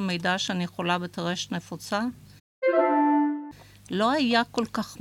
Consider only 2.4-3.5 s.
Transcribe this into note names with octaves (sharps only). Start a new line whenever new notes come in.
C5
F4
E5
D4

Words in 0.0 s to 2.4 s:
המידע שאני חולה בטרשת נפוצה,